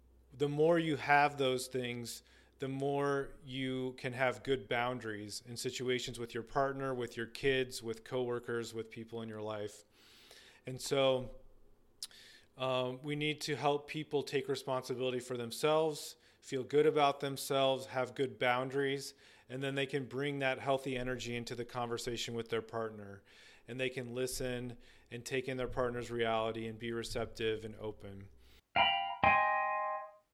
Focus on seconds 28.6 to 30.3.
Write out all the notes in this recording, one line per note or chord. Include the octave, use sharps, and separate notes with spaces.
F5 G5 A#5 B5
D#5 G5 G#5 C6